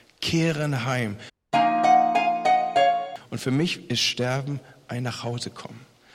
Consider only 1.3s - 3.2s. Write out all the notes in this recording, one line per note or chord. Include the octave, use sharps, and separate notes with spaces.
F3 A#3 D#4 F5 G#5
D#5 F#5
F5 G#5
D#5 F#5
C#5 F5